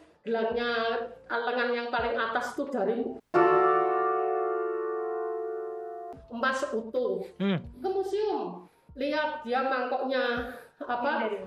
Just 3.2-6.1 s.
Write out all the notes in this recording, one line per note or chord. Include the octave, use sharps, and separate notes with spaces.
F4 F#4 A4 D5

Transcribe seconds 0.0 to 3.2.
gelangnya lengan yang paling atas tuh dari